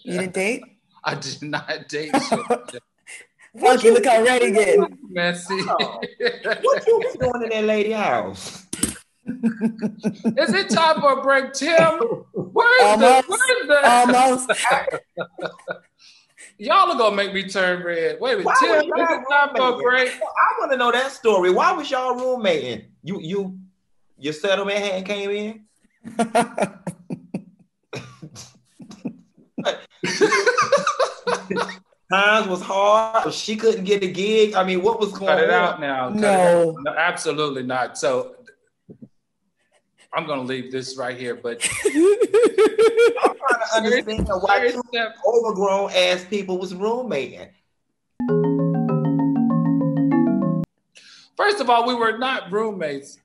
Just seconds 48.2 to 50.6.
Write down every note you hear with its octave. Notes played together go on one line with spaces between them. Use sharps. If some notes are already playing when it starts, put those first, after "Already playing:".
Already playing: B3
E3 G#4
C#4
E3
A#3
D#3 G4
C#4
C#4
A#3
E3
C#4
D#3
C#4
B3 E4
G3
E3